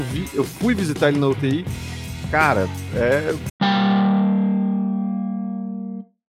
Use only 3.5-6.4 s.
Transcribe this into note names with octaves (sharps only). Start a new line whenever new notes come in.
G3 A#3 G5